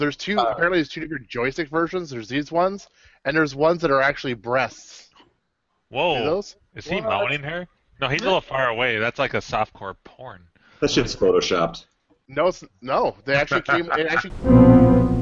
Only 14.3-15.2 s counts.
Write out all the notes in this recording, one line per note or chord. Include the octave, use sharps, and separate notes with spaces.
B1 A#2 F3 B3 C4